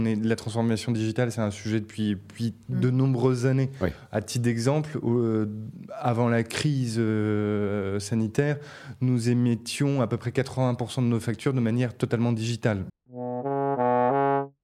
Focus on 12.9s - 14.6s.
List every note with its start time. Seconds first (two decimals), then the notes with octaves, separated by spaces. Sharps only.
13.09 B2
13.43 C#3
13.77 B2
14.10 C#3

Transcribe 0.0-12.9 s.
est la transformation digitale, c'est un sujet depuis, depuis mm. de nombreuses années. À titre d'exemple, euh, avant la crise euh, sanitaire, nous émettions à peu près 80% de nos factures de manière totalement digitale.